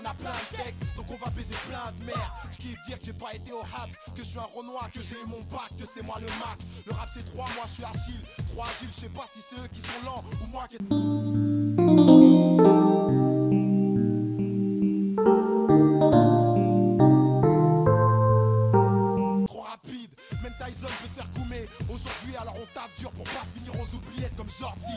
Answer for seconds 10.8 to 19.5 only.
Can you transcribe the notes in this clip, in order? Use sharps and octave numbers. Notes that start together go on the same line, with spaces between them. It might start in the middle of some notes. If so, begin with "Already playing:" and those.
Already playing: G3
A2 D4
A2
F3 F4
D#4
D4
C4 D#4
F3
A4
G3 D#4 G4
C3
G3
A#2
G3
G3
A4
A3 G4 A#4
D3 D#4 G4
D#4
A#2 D4 F4
G3
C3 D#4 G4
D#3 F4 A4
A2 A4 C5
A2
G3 G4 A#4
G3